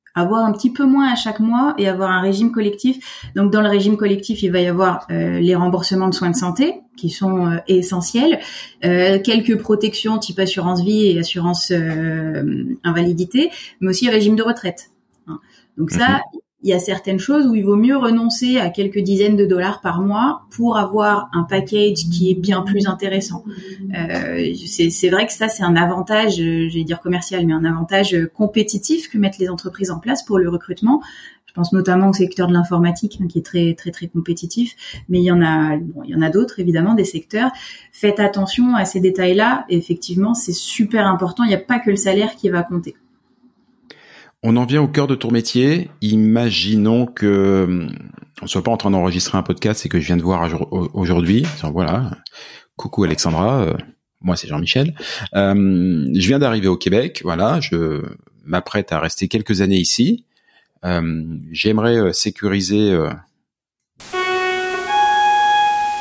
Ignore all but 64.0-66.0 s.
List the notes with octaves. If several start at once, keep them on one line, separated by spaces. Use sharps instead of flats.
F#4
G#5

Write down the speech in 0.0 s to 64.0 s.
avoir un petit peu moins à chaque mois et avoir un régime collectif. Donc dans le régime collectif, il va y avoir euh, les remboursements de soins de santé qui sont euh, essentiels, euh, quelques protections type assurance vie et assurance invalidité, mais aussi régime de retraite. Hein. Donc ça, mhm il y a certaines choses où il vaut mieux renoncer à quelques dizaines de dollars par mois pour avoir un package qui est bien plus intéressant. Euh, c'est vrai que ça, c'est un avantage, euh, j'allais dire commercial, mais un avantage compétitif que mettent les entreprises en place pour le recrutement. Je pense notamment au secteur de l'informatique hein, qui est très très très compétitif, mais il y en a bon, il y en a d'autres évidemment des secteurs. Faites attention à ces détails-là. Effectivement, c'est super important. Il n'y a pas que le salaire qui va compter. On en vient au cœur de ton métier. Imaginons que on soit pas en train d'enregistrer un podcast et que je viens de voir aujourd'hui. Voilà. Coucou Alexandra. Euh, moi c'est Jean-Michel. Euh, je viens d'arriver au Québec. Voilà. Je m'apprête à rester quelques années ici. Euh, j'aimerais sécuriser